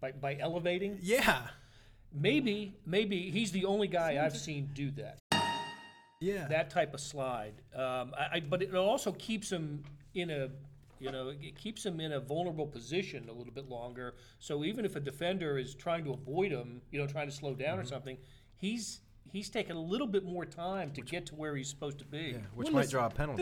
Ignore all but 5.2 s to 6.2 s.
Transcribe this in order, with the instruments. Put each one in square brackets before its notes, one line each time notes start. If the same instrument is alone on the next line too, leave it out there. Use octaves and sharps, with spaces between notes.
[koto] A#5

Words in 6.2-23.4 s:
Yeah. that type of slide. Um, I, I, but it also keeps him in a you know it keeps him in a vulnerable position a little bit longer. So even if a defender is trying to avoid him, you know, trying to slow down or Mm-hmm. something, he's he's taking a little bit more time to get to where he's supposed to be. Which Well, might listen, draw a penalty.